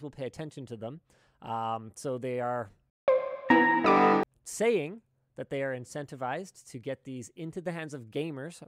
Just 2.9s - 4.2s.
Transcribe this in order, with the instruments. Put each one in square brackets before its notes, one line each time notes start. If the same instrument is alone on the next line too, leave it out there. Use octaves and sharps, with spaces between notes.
[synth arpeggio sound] C5
[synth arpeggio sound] B3 [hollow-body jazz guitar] E4 G#5 [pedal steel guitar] A#5
[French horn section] D3 G3 [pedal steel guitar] B3 [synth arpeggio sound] D#5 D6 D#6